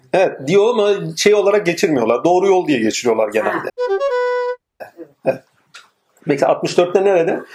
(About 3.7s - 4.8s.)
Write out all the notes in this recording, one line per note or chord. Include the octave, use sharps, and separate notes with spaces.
B4
G4
C#5
B4